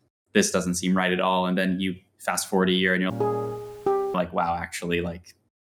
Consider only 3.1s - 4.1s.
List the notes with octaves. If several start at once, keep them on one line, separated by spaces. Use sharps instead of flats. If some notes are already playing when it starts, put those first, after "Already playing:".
Already playing: A#2 G3 C#4
G#4
G4